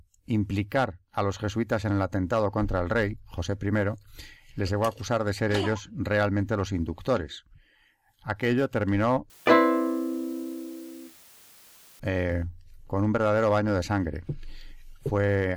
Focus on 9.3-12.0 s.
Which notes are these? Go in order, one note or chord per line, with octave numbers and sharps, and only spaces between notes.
C4 E4 B4 D5